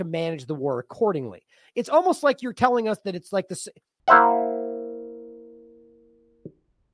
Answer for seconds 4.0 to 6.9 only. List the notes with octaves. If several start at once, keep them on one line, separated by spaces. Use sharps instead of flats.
A#3 E4 C5 E5 F#5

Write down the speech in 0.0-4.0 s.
to manage the war accordingly. It's almost like you're telling us that it's like the